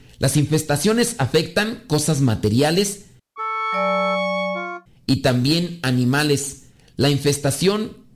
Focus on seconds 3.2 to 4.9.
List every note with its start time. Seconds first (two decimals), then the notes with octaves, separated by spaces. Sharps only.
3.38 A4 C#6
3.72 F#3 D5 G#5
4.55 F4